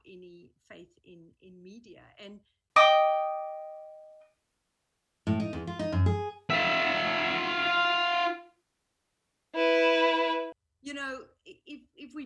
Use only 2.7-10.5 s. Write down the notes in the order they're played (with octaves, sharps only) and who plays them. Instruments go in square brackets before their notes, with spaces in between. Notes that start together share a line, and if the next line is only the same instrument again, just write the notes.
[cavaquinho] D#5 G5 D6 D#6
[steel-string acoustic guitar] A2
D#4
E2
F4
D#4
F#2
G#4
[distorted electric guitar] F4 E5
[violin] E4 B4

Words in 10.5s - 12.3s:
you know, if if we